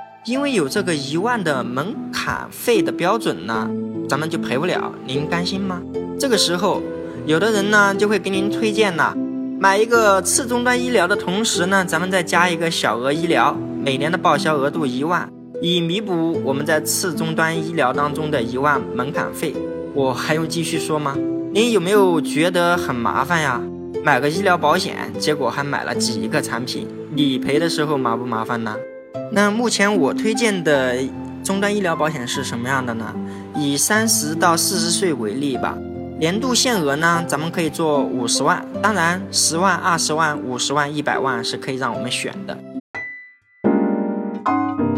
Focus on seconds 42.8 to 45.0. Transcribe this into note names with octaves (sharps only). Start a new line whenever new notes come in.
B6
G3 G#3 A#3 C#4 D4 F4
G#2 C#4 F#5 C6 D#6
G2 C3 A#3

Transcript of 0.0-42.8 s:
因为有这个一万的门槛费的标准呢，咱们就赔不了。您甘心吗？这个时候，有的人呢就会给您推荐呢，买一个次终端医疗的同时呢，咱们再加一个小额医疗，每年的报销额度一万，以弥补我们在次终端医疗当中的一万门槛费。我还用继续说吗？您有没有觉得很麻烦呀？买个医疗保险，结果还买了几个产品，理赔的时候麻不麻烦呢？那目前我推荐的终端医疗保险是什么样的呢？以三十到四十岁为例吧，年度限额呢，咱们可以做五十万，当然十万、二十万、五十万、一百万是可以让我们选的。